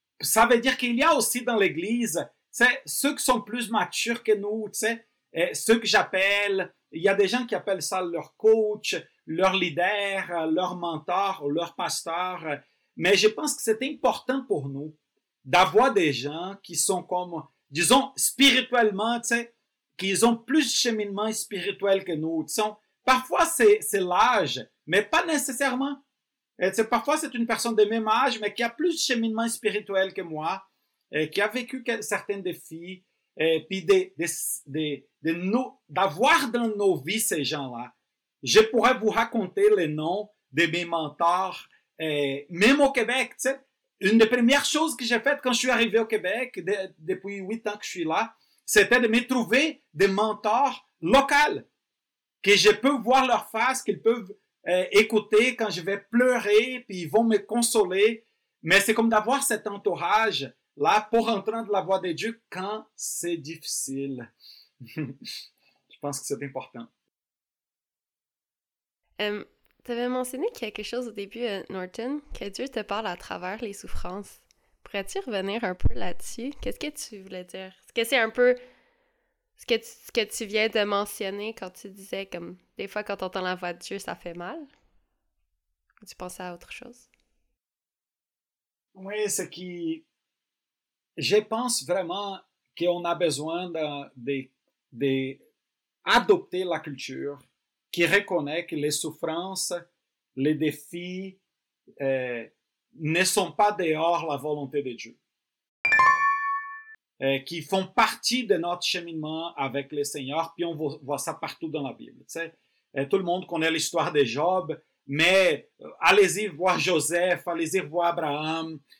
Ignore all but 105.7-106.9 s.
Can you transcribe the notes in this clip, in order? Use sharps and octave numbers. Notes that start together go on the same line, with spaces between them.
D7
A6
C6
C#6